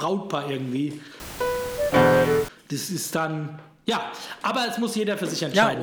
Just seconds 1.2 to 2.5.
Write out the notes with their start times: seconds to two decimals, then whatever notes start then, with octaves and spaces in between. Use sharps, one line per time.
1.40 B4
1.78 D5
1.92 E2 B2 D3 C5
2.26 A4